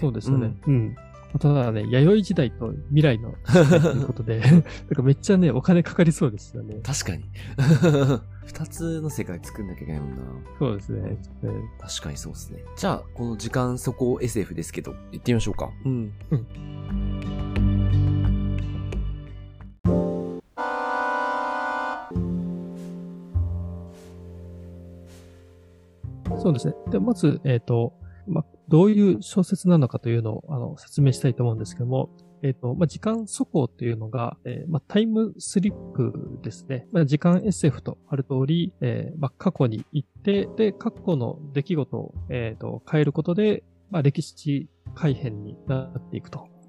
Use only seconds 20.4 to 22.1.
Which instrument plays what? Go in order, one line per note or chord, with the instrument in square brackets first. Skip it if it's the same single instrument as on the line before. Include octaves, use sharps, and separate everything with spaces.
[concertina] B3 C4 D4 D#4 B4 F5